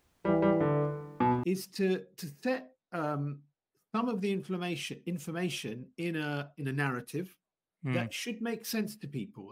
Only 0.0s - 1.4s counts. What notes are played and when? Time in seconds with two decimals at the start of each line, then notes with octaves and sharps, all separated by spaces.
0.25 E3 G3
0.42 G3
0.60 D3
1.20 B2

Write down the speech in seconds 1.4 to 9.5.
is to to set um, some of the information information in a in a narrative mm. that should make sense to people.